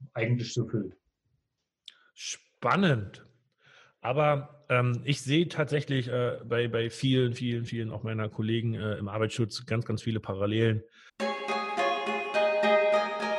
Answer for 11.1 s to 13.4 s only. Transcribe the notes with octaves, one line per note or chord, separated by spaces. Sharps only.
G#4 C#5 G#5
G#4 C#5 G#5
F4 G#4 C#5
F4 G#4 C#5
G#4 D#5 G5 A#5
G#4 D#5 G5 A#5
A#4 D#5 G#5
A#4 D#5 G#5